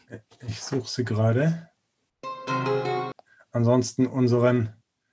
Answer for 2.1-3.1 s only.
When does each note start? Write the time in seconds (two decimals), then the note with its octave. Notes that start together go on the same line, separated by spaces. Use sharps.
2.23 C5
2.47 C3 D#3 F#3 C5
2.66 G#4
2.85 F#4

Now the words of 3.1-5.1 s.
Ansonsten unseren